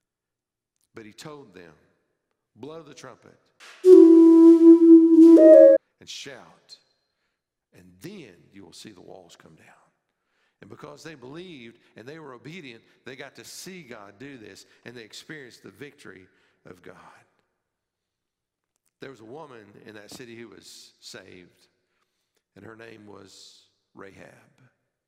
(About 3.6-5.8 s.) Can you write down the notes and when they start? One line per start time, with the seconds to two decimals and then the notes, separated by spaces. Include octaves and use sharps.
3.85 F#4
3.93 E4
5.14 D#4
5.21 E4
5.37 D#5
5.54 C#5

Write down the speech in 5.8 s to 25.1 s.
and shout, and then you will see the walls come down. And because they believed and they were obedient, they got to see God do this and they experienced the victory of God. There was a woman in that city who was saved, and her name was Rahab.